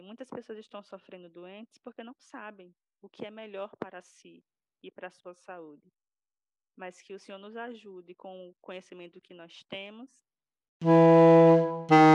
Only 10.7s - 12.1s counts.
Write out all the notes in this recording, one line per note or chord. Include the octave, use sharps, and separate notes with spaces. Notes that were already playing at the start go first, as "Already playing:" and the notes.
E3
D#3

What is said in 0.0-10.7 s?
Muitas pessoas estão sofrendo doentes porque não sabem o que é melhor para si e para a sua saúde. Mas que o Senhor nos ajude com o conhecimento que nós temos